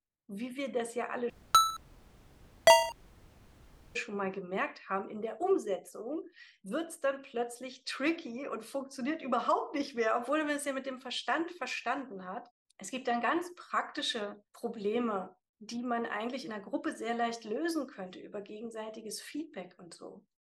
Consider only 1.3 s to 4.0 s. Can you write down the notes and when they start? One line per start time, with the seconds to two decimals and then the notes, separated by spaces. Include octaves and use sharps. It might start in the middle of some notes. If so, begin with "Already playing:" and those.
1.55 E6
2.67 E5 A#5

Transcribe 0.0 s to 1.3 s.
wie wir das ja alle